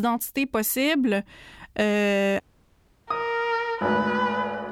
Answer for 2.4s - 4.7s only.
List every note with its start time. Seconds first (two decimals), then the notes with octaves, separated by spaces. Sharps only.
3.10 A#4 D#6
3.81 G#1 D2 B4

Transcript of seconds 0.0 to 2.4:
identités possibles euh,